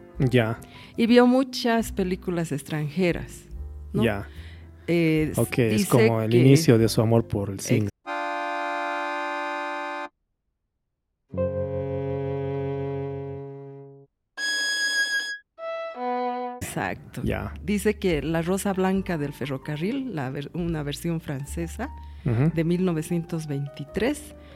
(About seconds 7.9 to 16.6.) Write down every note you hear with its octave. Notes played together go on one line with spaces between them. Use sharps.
D4 F4 F5 G5 D#6
F#2 C#3 C5
G#6
E5
B3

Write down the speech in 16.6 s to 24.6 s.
Exacto. Ya. Dice que La Rosa Blanca del Ferrocarril, la ver- una versión francesa de 1923